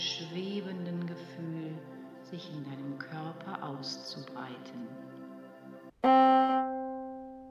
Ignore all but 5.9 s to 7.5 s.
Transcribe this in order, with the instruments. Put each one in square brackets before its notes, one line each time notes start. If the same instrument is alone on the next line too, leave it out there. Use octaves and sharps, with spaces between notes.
[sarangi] C4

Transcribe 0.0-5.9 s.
schwebenden Gefühl, sich in deinem Körper auszubreiten.